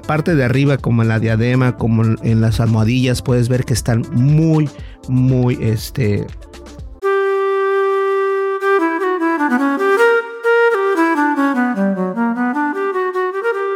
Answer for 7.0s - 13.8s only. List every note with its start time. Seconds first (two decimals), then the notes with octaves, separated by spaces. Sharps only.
7.03 G4
8.60 G4
8.80 E4
9.00 G4
9.03 F#4
9.19 E4
9.39 D4
9.50 B3
9.59 C#4
9.78 G4
9.98 A#4
10.44 A#4
10.71 A#4
10.75 G4
10.96 E4
11.16 D4
11.36 C#4
11.55 B3
11.75 G3
11.95 F#3
12.15 A#3
12.35 B3
12.54 D4
12.74 G4
12.93 F#4
13.13 F#4
13.32 G4
13.43 A#4
13.53 G4